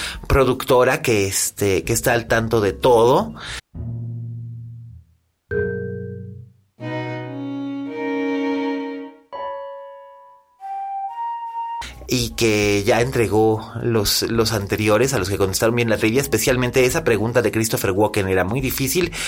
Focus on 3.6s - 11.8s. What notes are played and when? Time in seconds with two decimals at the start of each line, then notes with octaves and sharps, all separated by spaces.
3.75 E2 A#2
5.51 G2 B2 F#3 G#4 A#4 G6
6.80 B2 D#4 B4
7.23 C#4
7.88 C#4 D#4 A#4
9.33 C#5 A5 B5
10.61 G5
11.08 A#5
11.45 A#5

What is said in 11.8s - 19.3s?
y que ya entregó los, los anteriores a los que contestaron bien la trivia, especialmente esa pregunta de Christopher Walken era muy difícil,